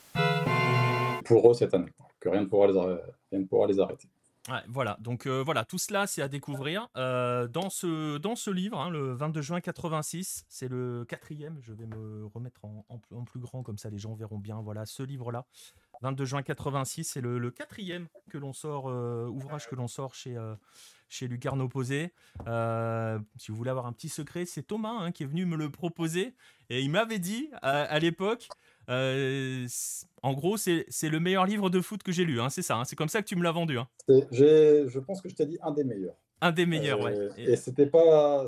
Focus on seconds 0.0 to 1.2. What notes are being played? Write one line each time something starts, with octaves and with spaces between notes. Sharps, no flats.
D3 E3 G#4 B4 F5 E6
B2 A3 F#4 F5 C6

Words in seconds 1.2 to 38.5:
pour eux cette année, que rien ne pourra les, rien ne pourra les arrêter. Voilà, donc euh, voilà, tout cela c'est à découvrir euh, dans, ce, dans ce livre, hein, le 22 juin 86, c'est le quatrième, je vais me remettre en, plus grand comme ça les gens verront bien, voilà, ce livre-là, 22 juin 86, c'est le, quatrième que l'on sort, euh, ouvrage que l'on sort chez, chez Lucarne Opposé. Si vous voulez avoir un petit secret, c'est Thomas hein, qui est venu me le proposer. Et il m'avait dit à, l'époque, euh, en gros, c'est le meilleur livre de foot que j'ai lu. Hein, c'est ça, hein. c'est comme ça que tu me l'as vendu. Je pense que je t'ai dit un des meilleurs. Un des meilleurs, ouais. Euh, et, c'était pas,